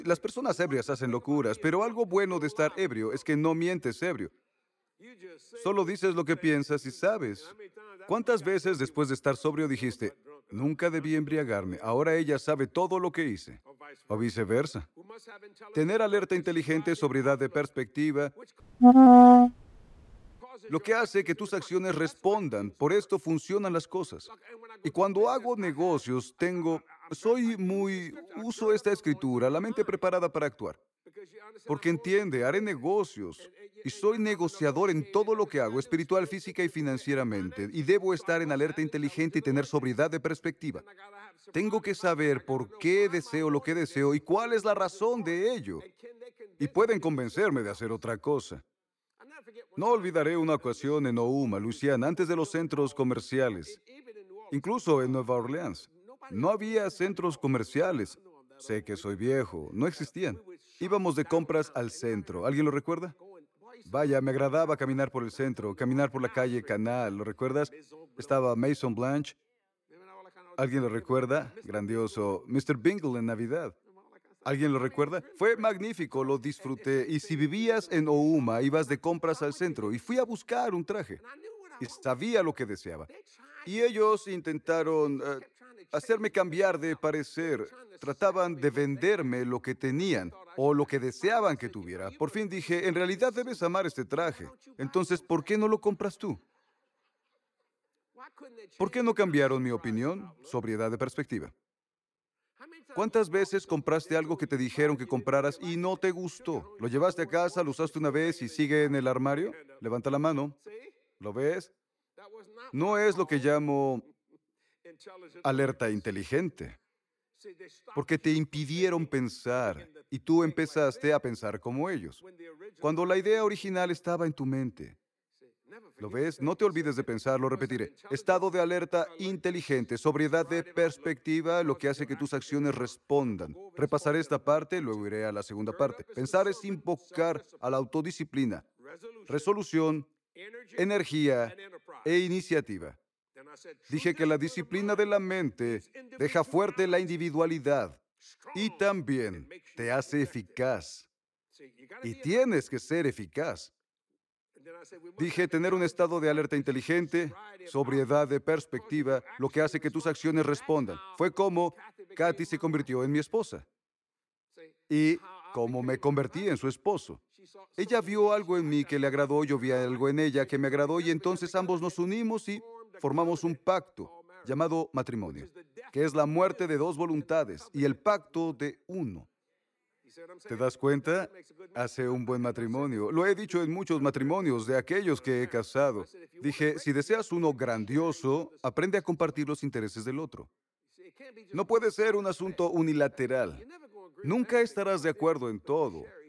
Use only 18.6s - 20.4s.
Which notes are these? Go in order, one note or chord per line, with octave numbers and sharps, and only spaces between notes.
B3
C4
B3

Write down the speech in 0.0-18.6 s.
Las personas ebrias hacen locuras, pero algo bueno de estar ebrio es que no mientes ebrio. Solo dices lo que piensas y sabes. ¿Cuántas veces después de estar sobrio dijiste, nunca debí embriagarme, ahora ella sabe todo lo que hice? O viceversa. Tener alerta inteligente, sobriedad de perspectiva,